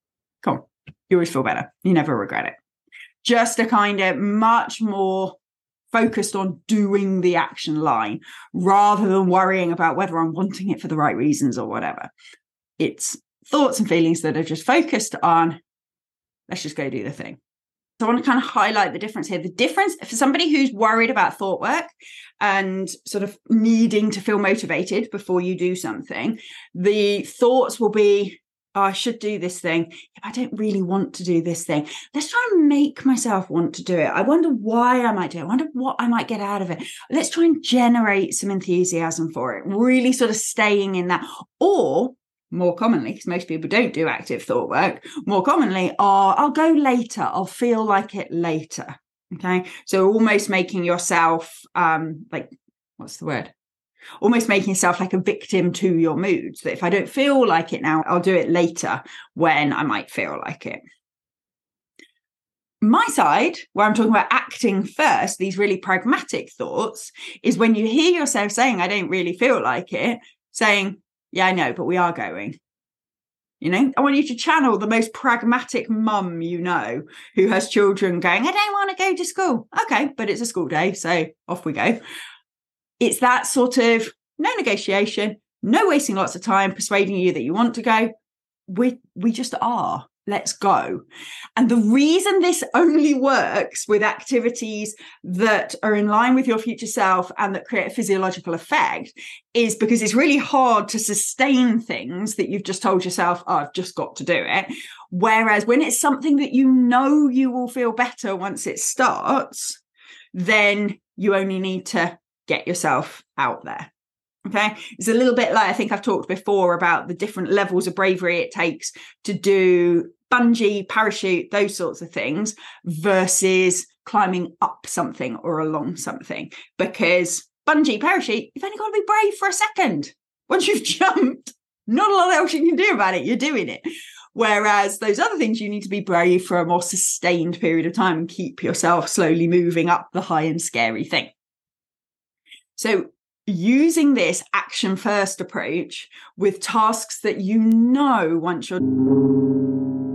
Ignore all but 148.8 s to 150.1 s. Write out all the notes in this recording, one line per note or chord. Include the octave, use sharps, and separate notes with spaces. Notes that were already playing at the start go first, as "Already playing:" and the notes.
Already playing: G#2 C3
C3
C#3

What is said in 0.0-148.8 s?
Come on. You always feel better. You never regret it. Just a kind of much more focused on doing the action line rather than worrying about whether I'm wanting it for the right reasons or whatever. It's thoughts and feelings that are just focused on, let's just go do the thing. So I want to kind of highlight the difference here. The difference for somebody who's worried about thought work and sort of needing to feel motivated before you do something, the thoughts will be, oh, I should do this thing. I don't really want to do this thing. Let's try and make myself want to do it. I wonder why I might do it. I wonder what I might get out of it. Let's try and generate some enthusiasm for it, really sort of staying in that. Or more commonly, because most people don't do active thought work, more commonly are I'll go later, I'll feel like it later. Okay. So almost making yourself um like what's the word? Almost making yourself like a victim to your moods. That if I don't feel like it now, I'll do it later when I might feel like it. My side, where I'm talking about acting first, these really pragmatic thoughts, is when you hear yourself saying, I don't really feel like it, saying, yeah, I know, but we are going. You know, I want you to channel the most pragmatic mum you know who has children going, I don't want to go to school. Okay, but it's a school day. So off we go. It's that sort of no negotiation, no wasting lots of time persuading you that you want to go. We we just are let's go. And the reason this only works with activities that are in line with your future self and that create a physiological effect is because it's really hard to sustain things that you've just told yourself, oh, I've just got to do it. Whereas when it's something that you know you will feel better once it starts, then you only need to get yourself out there. Okay. It's a little bit like I think I've talked before about the different levels of bravery it takes to do bungee, parachute, those sorts of things versus climbing up something or along something. Because bungee, parachute, you've only got to be brave for a second. Once you've jumped, not a lot else you can do about it. You're doing it. Whereas those other things, you need to be brave for a more sustained period of time and keep yourself slowly moving up the high and scary thing. So using this action first approach with tasks that you know once you're